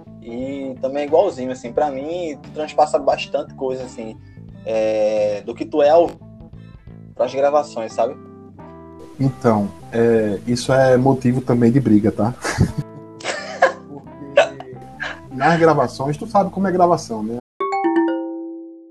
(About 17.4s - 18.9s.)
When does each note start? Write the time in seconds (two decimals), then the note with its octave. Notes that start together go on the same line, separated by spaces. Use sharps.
17.60 G4
17.72 G5
17.84 E4
17.96 E4
18.08 C5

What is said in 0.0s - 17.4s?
e também é igualzinho, assim, para mim transpassa bastante coisa, assim, é, do que tu é ao as gravações, sabe? Então, é, isso é motivo também de briga, tá? Nas gravações, tu sabe como é gravação, né?